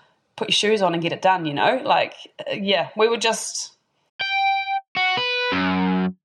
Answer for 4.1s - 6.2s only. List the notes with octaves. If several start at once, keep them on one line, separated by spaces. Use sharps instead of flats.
G5
F#4
B4
F#2